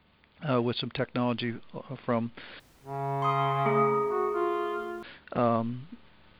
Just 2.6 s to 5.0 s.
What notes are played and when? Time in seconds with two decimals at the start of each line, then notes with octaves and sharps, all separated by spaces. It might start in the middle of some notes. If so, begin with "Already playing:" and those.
2.84 C#3
3.22 C6 D#6
3.66 A3 G#4
4.10 F#4
4.33 F4